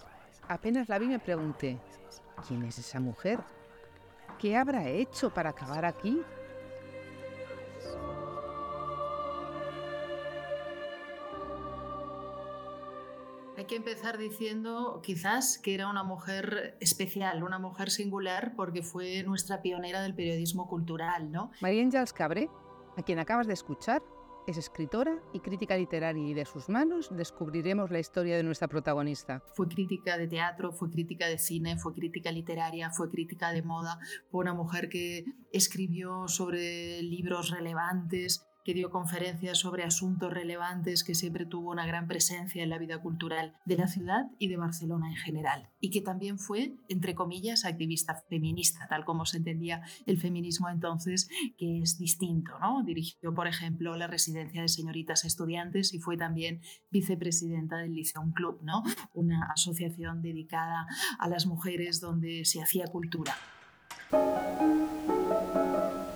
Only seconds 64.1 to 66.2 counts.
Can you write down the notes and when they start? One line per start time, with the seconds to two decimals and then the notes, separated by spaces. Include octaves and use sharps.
64.12 C#4 F#4 A4 D#5
64.36 F#5
64.60 D#4 A4 G#5
65.07 C#4 F#4 A4
65.31 E5
65.54 C#4 F#4 A4 E5
65.74 D#5
65.78 E5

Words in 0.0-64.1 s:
Apenas la vi me pregunté, ¿quién es esa mujer? ¿Qué habrá hecho para acabar aquí? Que empezar diciendo quizás que era una mujer especial, una mujer singular, porque fue nuestra pionera del periodismo cultural, ¿no? María Ángels Cabré, a quien acabas de escuchar, es escritora y crítica literaria y de sus manos descubriremos la historia de nuestra protagonista. Fue crítica de teatro, fue crítica de cine, fue crítica literaria, fue crítica de moda, fue una mujer que escribió sobre libros relevantes, que dio conferencias sobre asuntos relevantes, que siempre tuvo una gran presencia en la vida cultural de la ciudad y de Barcelona en general, y que también fue, entre comillas, activista feminista, tal como se entendía el feminismo entonces, que es distinto. ¿no? Dirigió, por ejemplo, la residencia de señoritas estudiantes y fue también vicepresidenta del Liceum Club, ¿no? una asociación dedicada a las mujeres donde se hacía cultura.